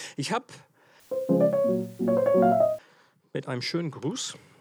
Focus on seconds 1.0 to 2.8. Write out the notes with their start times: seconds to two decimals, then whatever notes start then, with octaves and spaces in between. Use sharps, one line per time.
1.11 C5
1.29 C#3 F3 G#3 C5
1.40 D5
1.53 C#5
1.64 A#2 F#3
1.99 A#2 F#3
2.08 C#5
2.17 C5
2.26 C#5
2.34 A#2 F#3
2.42 F5
2.51 E5
2.60 D#5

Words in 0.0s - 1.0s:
Ich habe